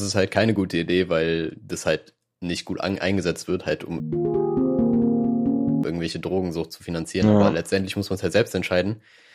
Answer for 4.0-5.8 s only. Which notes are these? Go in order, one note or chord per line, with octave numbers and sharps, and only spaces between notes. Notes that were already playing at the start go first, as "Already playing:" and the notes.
Already playing: D#3 A#3
F4
G#4
G4
C4
D#3 A#3
A#3
C4
C4
C#4
D#3 A#3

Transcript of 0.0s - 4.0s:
ist es halt keine gute Idee, weil das halt nicht gut eingesetzt wird, halt um